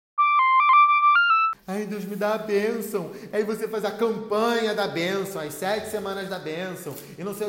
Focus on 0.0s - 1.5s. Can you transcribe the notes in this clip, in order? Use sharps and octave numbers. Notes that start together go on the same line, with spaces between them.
D6
C6
D6
C6
D6
D6
D6
F6
E6